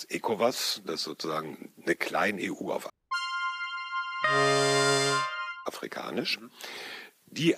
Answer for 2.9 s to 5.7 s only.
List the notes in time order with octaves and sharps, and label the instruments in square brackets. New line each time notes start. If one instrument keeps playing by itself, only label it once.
[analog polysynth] C6 F6
[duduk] C#3 [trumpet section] C5 D5 F5 [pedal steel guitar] D#5